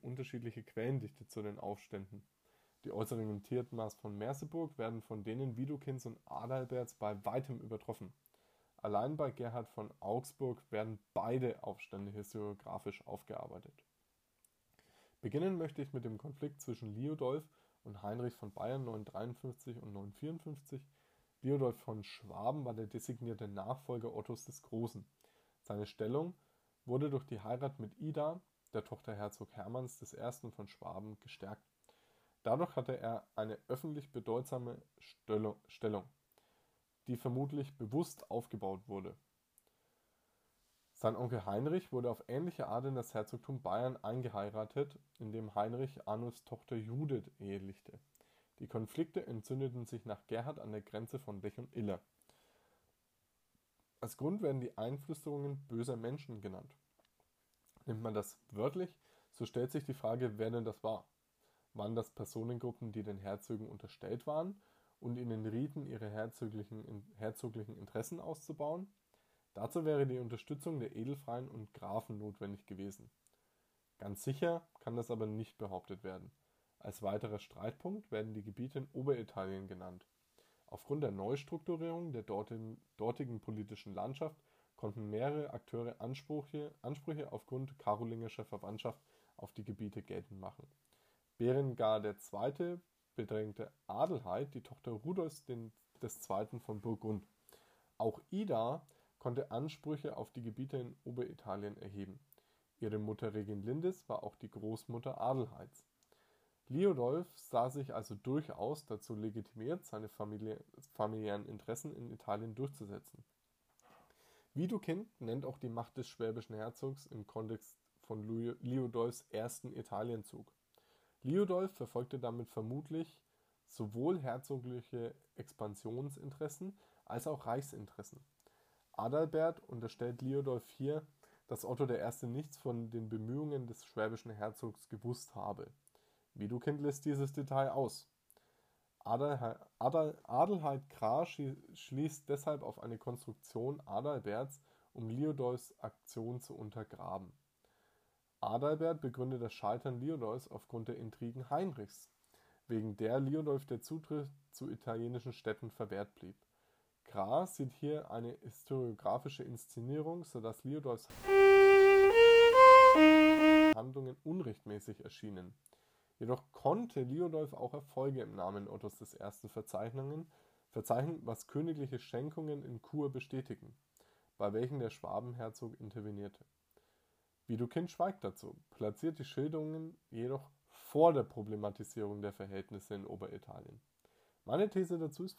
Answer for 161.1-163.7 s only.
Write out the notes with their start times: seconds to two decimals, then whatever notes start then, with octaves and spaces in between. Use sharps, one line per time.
161.26 G4
162.12 A#4
162.55 C5
162.98 D#4
163.40 D#4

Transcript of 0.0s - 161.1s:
unterschiedliche Quellendichte zu den Aufständen. Die äußeren Tiermaß von Merseburg werden von denen Widokins und Adalberts bei weitem übertroffen. Allein bei Gerhard von Augsburg werden beide Aufstände historiografisch aufgearbeitet. Beginnen möchte ich mit dem Konflikt zwischen Liudolf und Heinrich von Bayern 953 und 954. Liudolf von Schwaben war der designierte Nachfolger Ottos des Großen. Seine Stellung wurde durch die Heirat mit Ida, der Tochter Herzog Hermanns I. von Schwaben, gestärkt. Dadurch hatte er eine öffentlich bedeutsame Stellung die vermutlich bewusst aufgebaut wurde. Sein Onkel Heinrich wurde auf ähnliche Art in das Herzogtum Bayern eingeheiratet, indem Heinrich Arnulfs Tochter Judith ehelichte. Die Konflikte entzündeten sich nach Gerhard an der Grenze von Lech und Iller. Als Grund werden die Einflüsterungen böser Menschen genannt. Nimmt man das wörtlich, so stellt sich die Frage, wer denn das war. Waren das Personengruppen, die den Herzögen unterstellt waren, und ihnen rieten, ihre herzoglichen, herzoglichen Interessen auszubauen. Dazu wäre die Unterstützung der Edelfreien und Grafen notwendig gewesen. Ganz sicher kann das aber nicht behauptet werden. Als weiterer Streitpunkt werden die Gebiete in Oberitalien genannt. Aufgrund der Neustrukturierung der dortigen, dortigen politischen Landschaft konnten mehrere Akteure Ansprüche, Ansprüche aufgrund karolingischer Verwandtschaft auf die Gebiete geltend machen. Berengar II bedrängte Adelheid die Tochter Rudolfs II. von Burgund. Auch Ida konnte Ansprüche auf die Gebiete in Oberitalien erheben. Ihre Mutter Reginlindis war auch die Großmutter Adelheids. Liudolf sah sich also durchaus dazu legitimiert, seine Familie, familiären Interessen in Italien durchzusetzen. Widukind nennt auch die Macht des schwäbischen Herzogs im Kontext von Liudolfs ersten Italienzug. Liudolf verfolgte damit vermutlich sowohl herzogliche Expansionsinteressen als auch Reichsinteressen. Adalbert unterstellt Liudolf hier, dass Otto I. nichts von den Bemühungen des schwäbischen Herzogs gewusst habe. Widukind lässt dieses Detail aus. Adal, Adelheid Krah schließt deshalb auf eine Konstruktion Adalberts, um Liudolfs Aktion zu untergraben. Adalbert begründet das Scheitern Liudolfs aufgrund der Intrigen Heinrichs, wegen der Liudolf der Zutritt zu italienischen Städten verwehrt blieb. Krah sieht hier eine historiografische Inszenierung, sodass Liudolfs